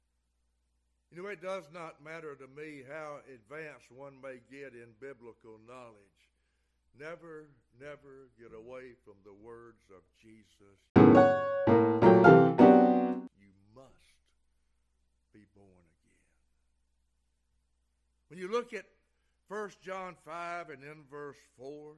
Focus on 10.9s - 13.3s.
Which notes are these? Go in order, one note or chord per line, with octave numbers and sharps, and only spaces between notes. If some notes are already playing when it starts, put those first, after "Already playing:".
F#2 A2 D#3 B3 G#4
C#5 F#5
A2 A#3
A#2 F#3 A3 G5
C3 E3 G4 A4 F5
F#3 B3 C4 D4 F#4 G4